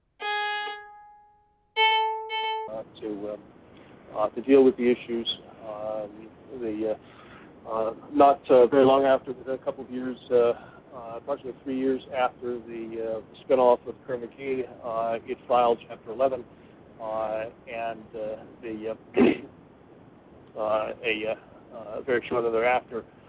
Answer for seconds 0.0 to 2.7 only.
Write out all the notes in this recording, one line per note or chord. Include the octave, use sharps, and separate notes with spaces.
G#4
A4
A4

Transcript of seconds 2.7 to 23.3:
to uh, to deal with the issues. Um, the uh, not uh, very long after, a couple of years, uh, approximately three years after the spinoff of Kerr-McGee, it filed Chapter 11, and the a very shortly thereafter,